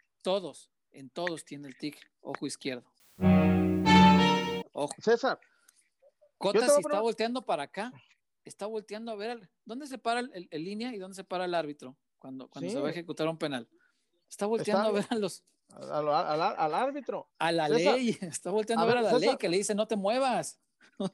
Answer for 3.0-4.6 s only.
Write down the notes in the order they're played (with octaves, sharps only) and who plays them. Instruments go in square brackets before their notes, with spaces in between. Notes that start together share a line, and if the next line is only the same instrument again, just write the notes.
[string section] F#2 D#3 F#3
F2 D3 F#3 A4
A#4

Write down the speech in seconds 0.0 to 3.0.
Todos, en todos tiene el tic, ojo izquierdo.